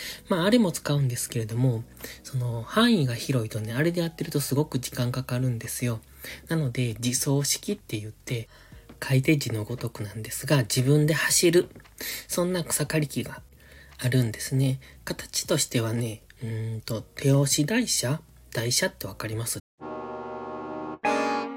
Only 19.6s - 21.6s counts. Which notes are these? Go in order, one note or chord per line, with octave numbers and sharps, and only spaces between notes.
D#2 B2 D#3
B2 G#3 A#3 C#4 D4 G#5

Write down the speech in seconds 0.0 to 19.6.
まあ、あれも使うんですけれども、その、範囲が広いとね、あれでやってるとすごく時間かかるんですよ。なので、自走式って言って、回転時のごとくなんですが、自分で走る。そんな草刈り機があるんですね。形としてはね、うんと、手押し台車台車ってわかります？